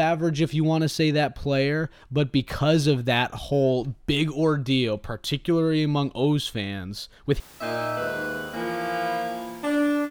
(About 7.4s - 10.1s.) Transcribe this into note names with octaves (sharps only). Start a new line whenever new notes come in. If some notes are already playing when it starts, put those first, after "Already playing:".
A#2 D#4 E5
D#2 G#2 B4
E3 F3 A#3
D4